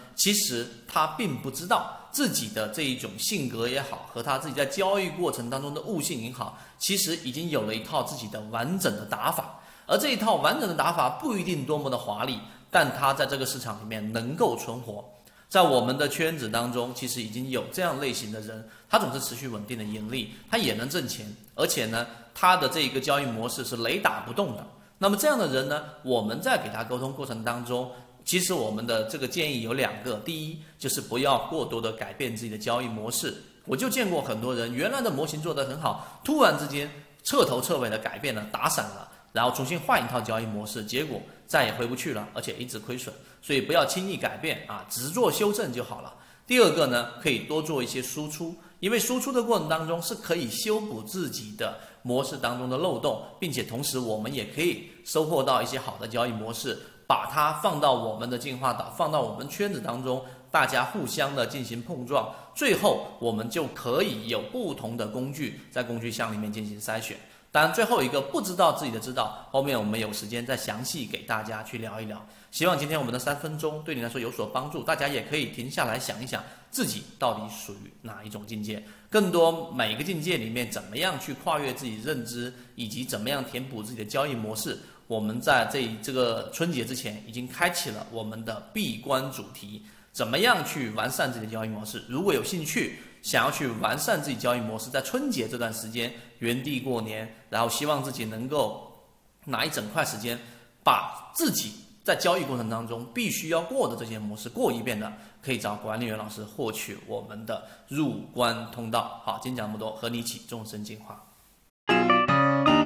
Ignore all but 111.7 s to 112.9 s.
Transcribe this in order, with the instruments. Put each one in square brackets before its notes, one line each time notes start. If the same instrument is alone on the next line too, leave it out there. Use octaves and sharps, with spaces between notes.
[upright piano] B1 F4 E7 [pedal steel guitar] G#4
[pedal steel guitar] D5
[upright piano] C#3 [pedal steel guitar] C#4 D5 D#6
[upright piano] D#2 D4 D#4 [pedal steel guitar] A#5 D#6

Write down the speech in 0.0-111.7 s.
其实他并不知道自己的这一种性格也好，和他自己在交易过程当中的悟性也好，其实已经有了一套自己的完整的打法。而这一套完整的打法不一定多么的华丽，但他在这个市场里面能够存活。在我们的圈子当中，其实已经有这样类型的人，他总是持续稳定的盈利，他也能挣钱，而且呢，他的这一个交易模式是雷打不动的。那么这样的人呢，我们在给他沟通过程当中，其实我们的这个建议有两个，第一就是不要过多的改变自己的交易模式。我就见过很多人，原来的模型做得很好，突然之间彻头彻尾的改变了，打散了。然后重新换一套交易模式，结果再也回不去了，而且一直亏损。所以不要轻易改变啊，只做修正就好了。第二个呢，可以多做一些输出，因为输出的过程当中是可以修补自己的模式当中的漏洞，并且同时我们也可以收获到一些好的交易模式，把它放到我们的进化岛，放到我们圈子当中，大家互相的进行碰撞，最后我们就可以有不同的工具在工具箱里面进行筛选。当然，最后一个不知道自己的知道，后面我们有时间再详细给大家去聊一聊。希望今天我们的三分钟对你来说有所帮助，大家也可以停下来想一想，自己到底属于哪一种境界。更多每个境界里面怎么样去跨越自己认知，以及怎么样填补自己的交易模式，我们在这这个春节之前已经开启了我们的闭关主题。怎么样去完善自己的交易模式？如果有兴趣，想要去完善自己交易模式，在春节这段时间原地过年，然后希望自己能够拿一整块时间，把自己在交易过程当中必须要过的这些模式过一遍的，可以找管理员老师获取我们的入关通道。好，今天讲这么多，和你一起终身进化。